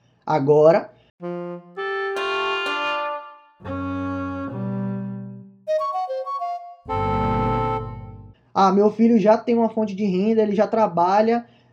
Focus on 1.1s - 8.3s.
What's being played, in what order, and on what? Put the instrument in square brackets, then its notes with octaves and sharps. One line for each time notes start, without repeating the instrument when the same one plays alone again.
[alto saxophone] F3
[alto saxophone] G4 [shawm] A4
[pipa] A3 [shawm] F4
[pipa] D4
[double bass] F#2 C#4
B2 G3
[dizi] D#5
C#6
F#5
C5
C#6
F5
[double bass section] G1 A#2 [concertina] C4 A4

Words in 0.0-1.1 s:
Agora,